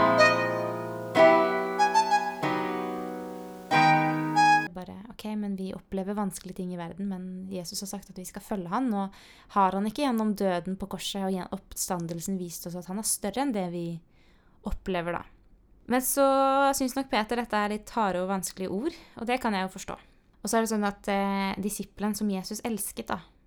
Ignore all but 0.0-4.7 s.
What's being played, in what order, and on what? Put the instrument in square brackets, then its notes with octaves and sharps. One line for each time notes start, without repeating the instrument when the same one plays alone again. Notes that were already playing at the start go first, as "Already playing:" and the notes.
Already playing: [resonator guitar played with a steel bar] A#2 F3 G#3 C4 E4
[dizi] D#5
[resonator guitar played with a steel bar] F#3 B3 E4 G4
[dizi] G#5
A5
G#5
[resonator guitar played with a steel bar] F#3 B3 D#4 G4
[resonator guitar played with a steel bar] D#3 G#3 B3 D#4 [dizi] G5
[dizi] G#5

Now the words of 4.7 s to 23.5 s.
og bare OK, men vi opplever vanskelige ting i verden, men Jesus har sagt at vi skal følge han, og har han ikke gjennom døden på korset og oppstandelsen vist oss at han er større enn det vi opplever, da. Men så syns nok Peter dette er litt harde og vanskelige ord, og det kan jeg jo forstå. Og så er det sånn at eh, disippelen som Jesus elsket, da,